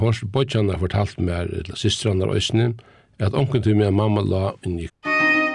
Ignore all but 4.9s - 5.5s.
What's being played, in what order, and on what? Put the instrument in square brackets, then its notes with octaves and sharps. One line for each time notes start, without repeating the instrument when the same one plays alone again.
[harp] D4 F#4 [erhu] D#5
[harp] C4 D#4
C4 D#4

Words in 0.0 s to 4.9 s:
hørt bodjene fortalt meg, eller systrene og øsene, at onken til min mamma la inn i